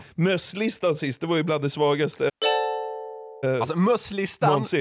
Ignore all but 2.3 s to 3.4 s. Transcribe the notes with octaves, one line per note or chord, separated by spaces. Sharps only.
A4 C5 D5 F#5 A5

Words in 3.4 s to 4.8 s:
eh, Alltså mösslistan,